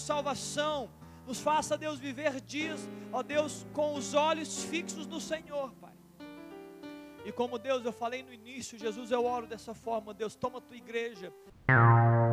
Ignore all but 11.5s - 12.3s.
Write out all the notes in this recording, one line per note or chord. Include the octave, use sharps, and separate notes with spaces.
C3
A#2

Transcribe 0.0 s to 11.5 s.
salvação. Nos faça, Deus, viver dias, ó Deus, com os olhos fixos no Senhor, Pai. E como Deus, eu falei no início, Jesus, eu oro dessa forma, Deus, toma a tua igreja